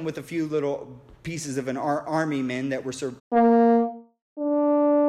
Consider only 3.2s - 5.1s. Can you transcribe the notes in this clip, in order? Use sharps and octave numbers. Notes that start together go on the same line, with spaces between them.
A#3
D4